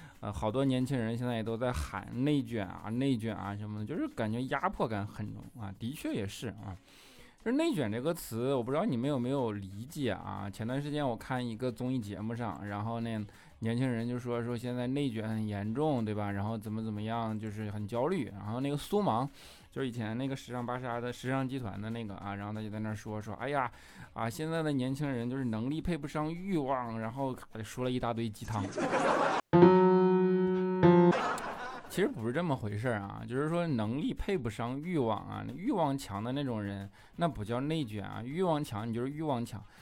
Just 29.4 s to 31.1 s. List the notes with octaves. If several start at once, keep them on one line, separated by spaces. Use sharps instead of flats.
F3
F#3
F3